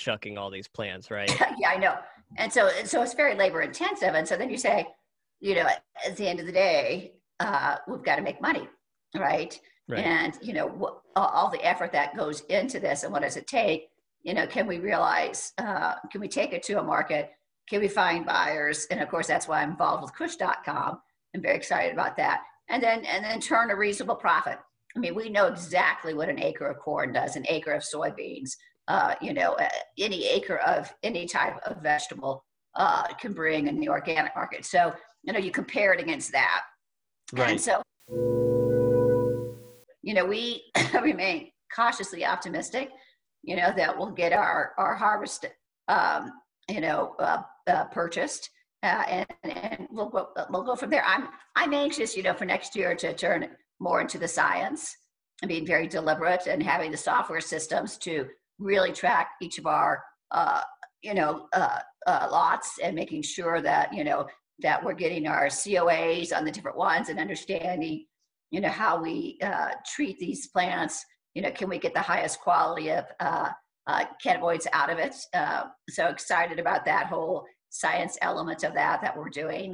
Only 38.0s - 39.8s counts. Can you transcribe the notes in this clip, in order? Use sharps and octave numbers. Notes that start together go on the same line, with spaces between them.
C#2 A#2 B4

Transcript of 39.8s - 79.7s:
you know we remain cautiously optimistic you know that we'll get our our harvest um, you know uh, uh, purchased uh, and, and we'll go we'll go from there i'm i'm anxious you know for next year to turn more into the science and being very deliberate and having the software systems to really track each of our uh, you know uh, uh, lots and making sure that you know that we're getting our COAs on the different ones and understanding, you know, how we uh, treat these plants. You know, can we get the highest quality of uh, uh, cannabinoids out of it? Uh, so excited about that whole science element of that that we're doing.